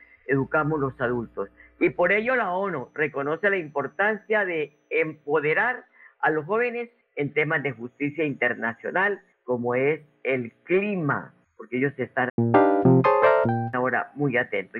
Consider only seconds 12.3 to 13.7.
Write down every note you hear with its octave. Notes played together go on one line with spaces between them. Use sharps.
A#2
D4 D#4 G4 B4 F5
C3 F3
G#4 C5 C#5 A5 C6 D#6
A4 C5 D5 E5 A#5 F6
A#2 G5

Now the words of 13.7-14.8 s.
ahora muy atentos.